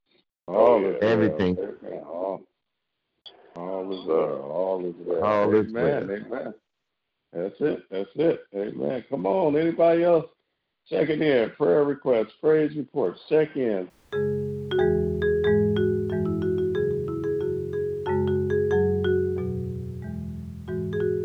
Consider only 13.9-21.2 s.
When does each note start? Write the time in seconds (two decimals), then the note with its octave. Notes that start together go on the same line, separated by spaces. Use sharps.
14.13 F#2 C#3 G#3 G#4
14.71 F#4
14.79 E2 E3 G#3 G#4
15.22 G#4
15.44 G#2 E3 G#3 G#4
15.77 F#4
16.10 F#2 E3 G#3 F#4
16.26 E4
16.42 F#4
16.58 F#4
16.75 E2 C#3 F#3 G#4
16.91 G#4
17.08 E4
17.24 G#4
17.40 F#2 C#3 F#3 F#4
17.73 G#4
18.06 F#2 C#3 G#3 F#4
18.28 F#4
18.50 G#4
18.71 F#2 F#3 G#4
19.04 F#4
19.37 E2 B2 F#3
20.02 E2 E3 G#3
20.68 G#2 E3 G#3 F#4
20.93 G#4
21.00 F#4